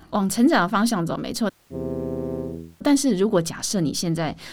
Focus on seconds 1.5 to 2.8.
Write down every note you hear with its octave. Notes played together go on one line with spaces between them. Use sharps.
E2 C3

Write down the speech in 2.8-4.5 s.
但是如果假设你现在